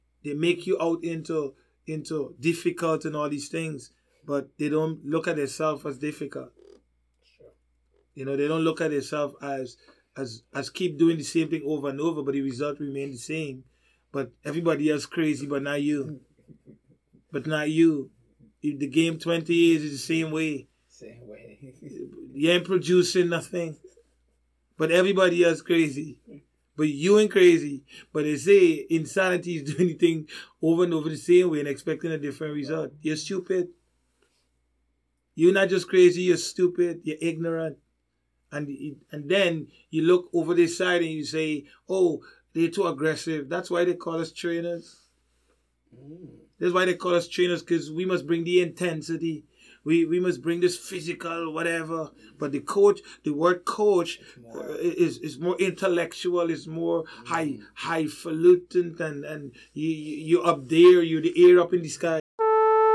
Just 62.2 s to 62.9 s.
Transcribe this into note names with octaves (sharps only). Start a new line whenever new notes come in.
A4